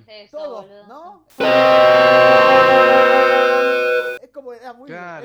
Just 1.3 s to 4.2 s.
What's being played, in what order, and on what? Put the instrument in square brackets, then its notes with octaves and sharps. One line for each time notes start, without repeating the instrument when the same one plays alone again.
[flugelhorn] C4 [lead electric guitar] B4 D#5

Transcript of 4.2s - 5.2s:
Es como, era muy, Claro.